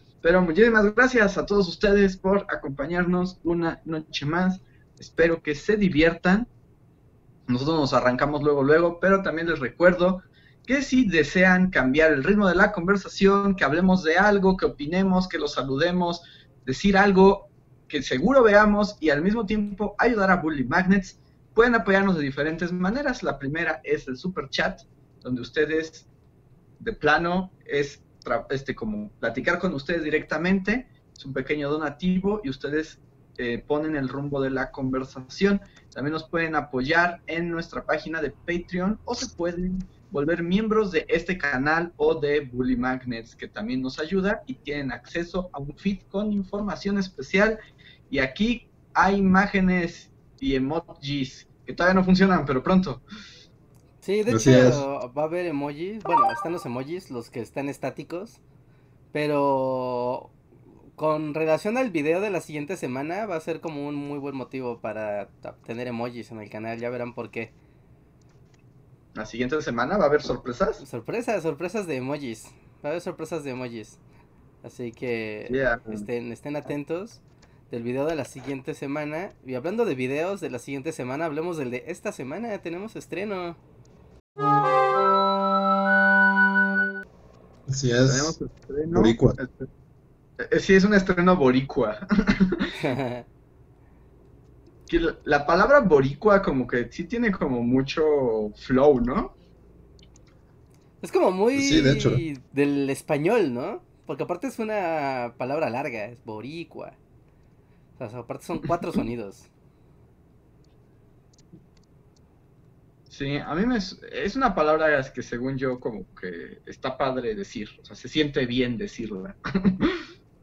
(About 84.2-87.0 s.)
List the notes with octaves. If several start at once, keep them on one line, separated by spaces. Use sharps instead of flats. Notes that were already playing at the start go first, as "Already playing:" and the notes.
D3 G#4
G4 C5
G3 E6
F#6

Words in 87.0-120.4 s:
Así Tenemos es. estreno. Boricua. Eh, Sí, es un estreno boricua. Que la, la palabra boricua como que sí tiene como mucho flow, ¿no? Es como muy Sí, de hecho. del español, ¿no? Porque aparte es una palabra larga, es boricua. O sea, aparte son cuatro sonidos. Sí, a mí me es, es una palabra que según yo como que está padre decir, o sea, se siente bien decirla.